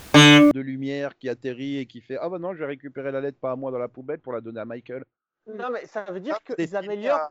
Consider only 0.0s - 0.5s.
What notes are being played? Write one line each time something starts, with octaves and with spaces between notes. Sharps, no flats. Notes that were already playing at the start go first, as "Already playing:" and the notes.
D3